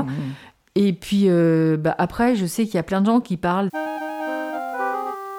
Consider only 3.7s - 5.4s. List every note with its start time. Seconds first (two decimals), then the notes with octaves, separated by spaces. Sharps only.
3.74 D#4 G5
3.86 G#5
3.97 D#4 G5
4.08 G#5
4.20 G5
4.26 C4
4.52 C4 F5
4.73 B4
4.79 G4
4.92 G#4
5.05 G4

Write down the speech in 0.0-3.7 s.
Mmh, mmh. Et puis euh, bah, après, je sais qu'il y a plein de gens qui parlent